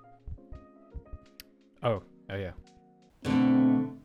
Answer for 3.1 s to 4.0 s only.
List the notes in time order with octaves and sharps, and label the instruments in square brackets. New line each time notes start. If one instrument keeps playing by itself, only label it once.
[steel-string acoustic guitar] B2 D3 A3 [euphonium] C4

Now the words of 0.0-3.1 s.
Oh, oh yeah.